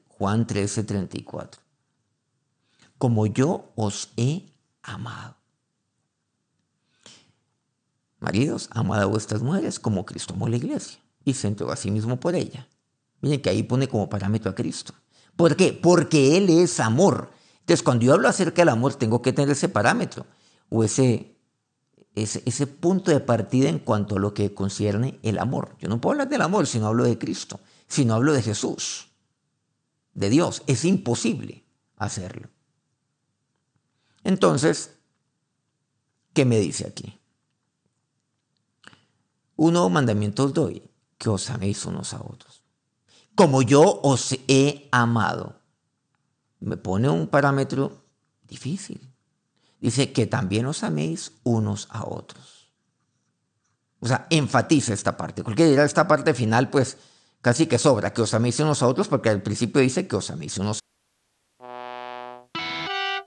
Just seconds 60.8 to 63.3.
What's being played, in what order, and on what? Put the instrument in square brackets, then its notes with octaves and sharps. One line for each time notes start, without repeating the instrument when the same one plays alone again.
[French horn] B2
[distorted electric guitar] E4 F#5
[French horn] G4 [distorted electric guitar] F#5